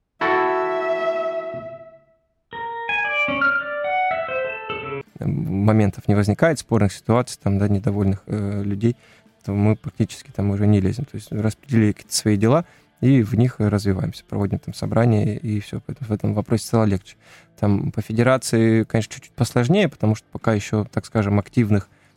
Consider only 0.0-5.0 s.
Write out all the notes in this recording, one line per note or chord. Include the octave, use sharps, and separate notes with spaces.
E4 F#4 A4 E5
A#4
G#5
D5
C#4
F6
D5
F#5
E5
C5
A4
A4
C#3